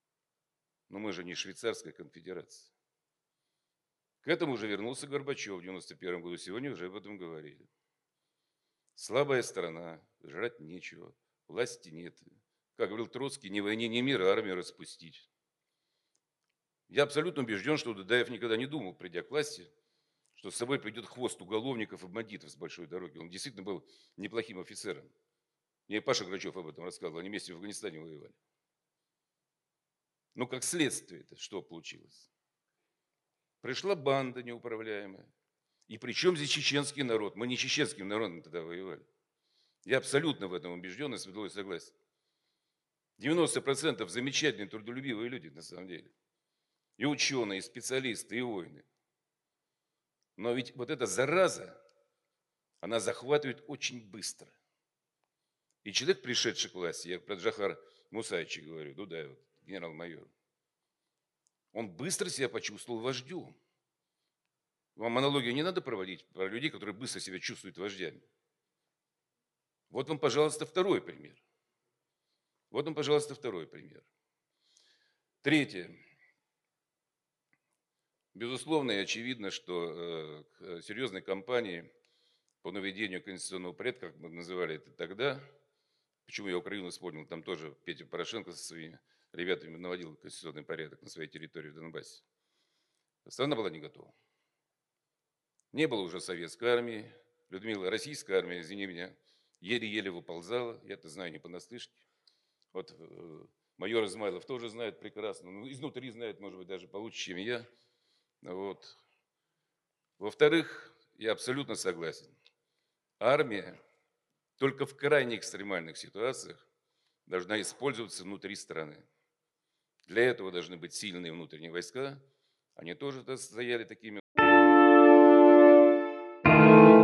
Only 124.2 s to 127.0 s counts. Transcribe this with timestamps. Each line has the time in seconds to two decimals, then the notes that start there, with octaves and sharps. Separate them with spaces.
124.39 D4 F4 A4
126.46 D#3 E3 A3 F4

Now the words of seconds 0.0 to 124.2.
Но мы же не швейцарская конфедерация. К этому уже вернулся Горбачев в 91 году. Сегодня уже об этом говорили. Слабая страна, жрать нечего, власти нет. Как говорил Троцкий, ни войне, ни мира, армию распустить. Я абсолютно убежден, что Дудаев никогда не думал, придя к власти, что с собой придет хвост уголовников и бандитов с большой дороги. Он действительно был неплохим офицером. Мне Паша Грачев об этом рассказывал, они вместе в Афганистане воевали. Но как следствие это что получилось? Пришла банда неуправляемая И при чем здесь чеченский народ? Мы не чеченским народом тогда воевали. Я абсолютно в этом убежден и с согласен. 90% замечательные, трудолюбивые люди на самом деле. И ученые, и специалисты, и воины. Но ведь вот эта зараза, она захватывает очень быстро. И человек, пришедший к власти, я про Джахара Мусаевича говорю, ну да, вот, генерал-майор, он быстро себя почувствовал вождем. Вам аналогию не надо проводить про людей, которые быстро себя чувствуют вождями. Вот вам, пожалуйста, второй пример. Вот вам, пожалуйста, второй пример. Третье. Безусловно и очевидно, что к э, серьезной кампании по наведению конституционного порядка, как мы называли это тогда, почему я Украину вспомнил, там тоже Петя Порошенко со своими ребятами наводил конституционный порядок на своей территории в Донбассе. Страна была не готова. Не было уже советской армии. Людмила, российская армия, извини меня, еле-еле выползала. Я это знаю не понаслышке. Вот э, майор Измайлов тоже знает прекрасно. Ну, изнутри знает, может быть, даже получше, чем я. Вот. Во-вторых, я абсолютно согласен. Армия только в крайне экстремальных ситуациях должна использоваться внутри страны. Для этого должны быть сильные внутренние войска. Они тоже стояли такими,